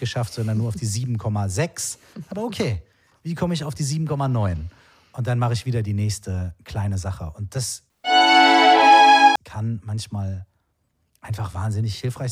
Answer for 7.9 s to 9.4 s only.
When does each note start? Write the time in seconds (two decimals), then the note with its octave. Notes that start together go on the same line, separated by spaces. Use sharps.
8.10 C#4 E4 A4 F#5
8.81 G#5